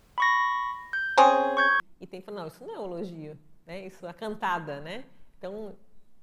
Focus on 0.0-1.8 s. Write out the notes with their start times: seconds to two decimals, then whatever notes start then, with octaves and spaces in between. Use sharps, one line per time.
0.18 B5 C#6 A#6
0.93 G6
1.18 C4 C#4 G#4
1.57 C#6 G6 G#6